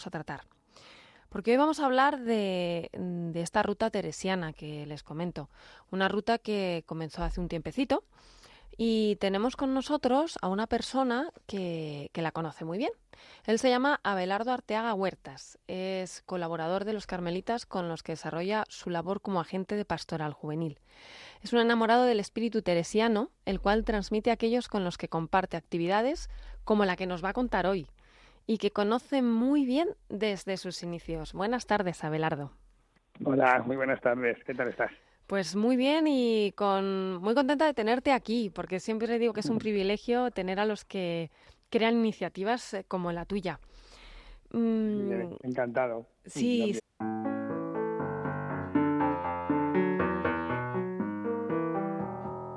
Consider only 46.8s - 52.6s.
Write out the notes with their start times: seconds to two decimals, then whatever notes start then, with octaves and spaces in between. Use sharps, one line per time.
47.00 A2
47.25 C#4
47.50 E3
47.75 A3
48.00 G1
48.25 G1
48.50 F#2
48.75 D3
49.00 F2
49.24 F2
49.49 D3
49.74 F#3
50.00 E2
50.25 E2
50.50 B2
50.74 F#3
50.99 G#2
51.24 A#3
51.50 E3
51.75 G3
51.99 E1
52.24 E1